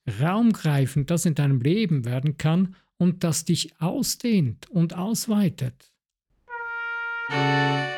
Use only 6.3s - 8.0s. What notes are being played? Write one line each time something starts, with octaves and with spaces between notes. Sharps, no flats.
A#4
C#3 F#4 A4 D5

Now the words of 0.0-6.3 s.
raumgreifend das in deinem Leben werden kann und das dich ausdehnt und ausweitet.